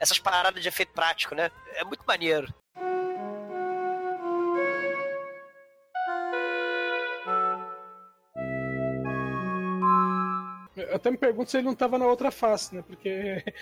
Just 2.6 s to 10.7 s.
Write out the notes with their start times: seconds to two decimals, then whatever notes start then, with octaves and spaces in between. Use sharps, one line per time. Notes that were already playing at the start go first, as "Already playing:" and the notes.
2.78 F#4
3.20 G#3
3.52 F#4
4.19 F4
4.56 C#5
5.95 F#5
6.07 F4
6.33 B4
7.26 F#3 A4
8.36 C2 E5
9.05 D#5 G#5 C#6
9.38 F#3
9.82 G#5 C6 D6 E6